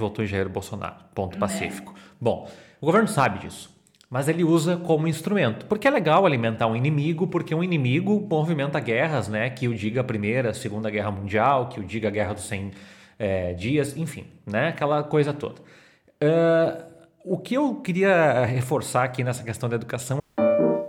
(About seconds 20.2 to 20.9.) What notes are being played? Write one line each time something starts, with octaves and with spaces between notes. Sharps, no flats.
A2 D5
E3 G3 A#3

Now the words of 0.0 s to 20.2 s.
votou em Jair Bolsonaro. Ponto né? pacífico. Bom, o governo sabe disso mas ele usa como instrumento. Porque é legal alimentar um inimigo, porque um inimigo movimenta guerras, né? Que o diga a Primeira, Segunda Guerra Mundial, que o diga a Guerra dos 100 é, Dias, enfim, né? Aquela coisa toda. Uh, o que eu queria reforçar aqui nessa questão da educação